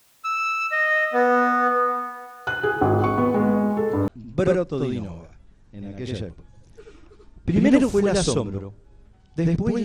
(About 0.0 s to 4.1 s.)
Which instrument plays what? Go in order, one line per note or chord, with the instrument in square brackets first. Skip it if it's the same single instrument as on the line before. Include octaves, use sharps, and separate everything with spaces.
[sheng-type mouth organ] E6
D#5
B3
[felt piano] F#6
G#4
G#1
C#6
B3
G#3
A4
G2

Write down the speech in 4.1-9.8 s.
Broto de Innova en aquella época. Primero fue el asombro, después